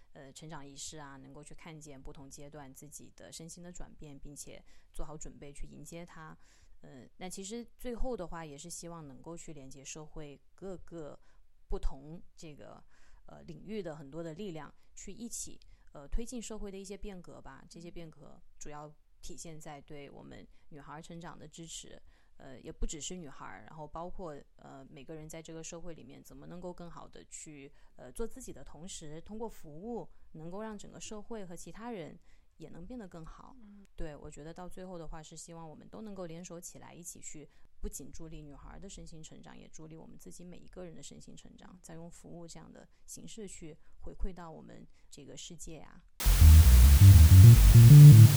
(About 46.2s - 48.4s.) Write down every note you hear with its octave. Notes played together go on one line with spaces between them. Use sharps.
F1
D#2
B1
C#2
G2
D#2
F#2
A#2
G1
A#2
D3
A2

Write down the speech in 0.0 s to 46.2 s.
呃成长仪式啊，能够去看见不同阶段自己的身心的转变，并且做好准备去迎接它。呃，那其实最后的话，也是希望能够去连接社会各个不同这个呃领域的很多的力量，去一起呃推进社会的一些变革吧。这些变革主要体现在对我们女孩成长的支持，呃，也不只是女孩，然后包括呃每个人在这个社会里面怎么能够更好的去呃做自己的同时，通过服务能够让整个社会和其他人也能变得更好。对我觉得到最后的话是希望我们都能够联手起来，一起去不仅助力女孩的身心成长，也助力我们自己每一个人的身心成长，再用服务这样的形式去回馈到我们这个世界啊，